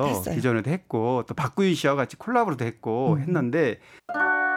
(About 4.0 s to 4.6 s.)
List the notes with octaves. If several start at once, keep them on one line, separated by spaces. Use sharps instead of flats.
F5
D4
F#4
D5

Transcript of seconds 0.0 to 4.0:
했어요. 기존에도 했고 또 박구윤 씨와 같이 콜라보로도 했고 음. 했는데